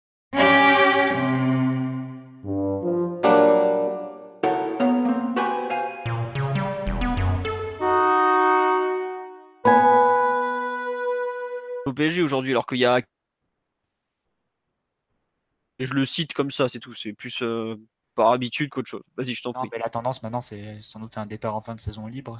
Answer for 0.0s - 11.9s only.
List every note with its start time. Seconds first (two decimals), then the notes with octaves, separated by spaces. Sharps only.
0.34 C#4 G4
1.14 C3
2.45 G2
2.83 F3
3.23 A#2 F#3 G3 A#3 D4
4.43 E4 F#4 A4 A#4 C#5 F#5
4.80 B3 C#5 F5 A#5
5.05 A#3 C4
5.36 F#4 G4 B4 C5 G5 G#5
5.70 C5 F5 G#5
6.06 A#2
6.35 C#3
6.55 G3
6.87 E1
7.01 B3
7.17 F#2
7.45 A4
7.81 D#4 F#4
9.65 B3 B4 G#5 B5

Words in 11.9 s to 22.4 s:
au PSG aujourd'hui, alors qu'il y a. Et je le cite comme ça, c'est tout. C'est plus. Euh, par habitude qu'autre chose. Vas-y, je t'en prie. Mais la tendance maintenant, c'est sans doute un départ en fin de saison libre.